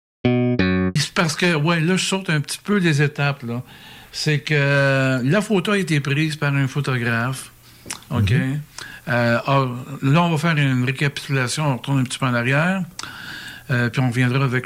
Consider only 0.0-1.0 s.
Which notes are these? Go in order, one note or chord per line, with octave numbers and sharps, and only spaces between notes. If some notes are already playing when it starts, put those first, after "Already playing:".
B2
F#2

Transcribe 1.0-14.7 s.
Parce que, ouais, là, je saute un petit peu les étapes, là. C'est que euh, la photo a été prise par un photographe. OK? Euh, ah, là, on va faire une récapitulation. On retourne un petit peu en arrière. Euh, puis on reviendra avec